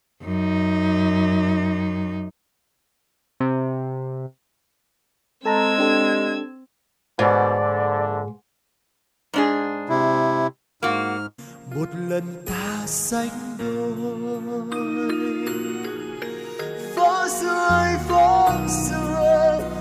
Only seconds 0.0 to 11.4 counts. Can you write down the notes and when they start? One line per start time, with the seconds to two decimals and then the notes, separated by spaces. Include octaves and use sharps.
0.23 F#2 D#4
3.40 C3
5.45 G#3 C4 A4 A5 A#5 E6 G#6
5.78 D4 G4 A4
7.19 G#2 B2 D3 D5
7.59 A#1 D3
9.34 G#2 D4 G#4
9.89 C3 E4
10.83 G#2 A#3 F#4 F6